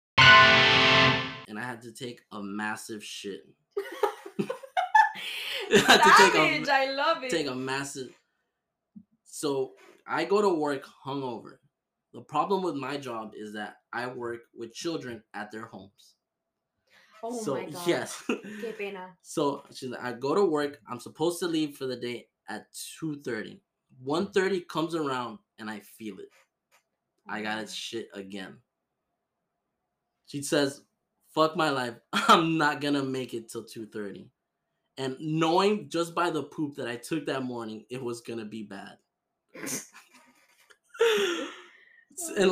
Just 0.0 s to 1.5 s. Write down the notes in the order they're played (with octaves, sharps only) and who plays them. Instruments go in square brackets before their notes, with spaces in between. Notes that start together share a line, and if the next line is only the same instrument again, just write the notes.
[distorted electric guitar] C3 A3 [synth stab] C6 F#6